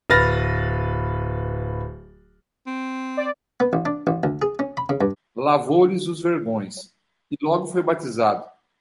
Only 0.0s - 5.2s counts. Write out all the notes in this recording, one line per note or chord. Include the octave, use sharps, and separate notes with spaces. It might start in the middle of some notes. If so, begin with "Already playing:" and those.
D1 B4 F6 A6 A#6
C4
D5
B3
A1
D4
A1
D2
G#4
C#4
B5
C#3
G2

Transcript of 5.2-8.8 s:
lavou-lhes os vergões. E logo foi batizado,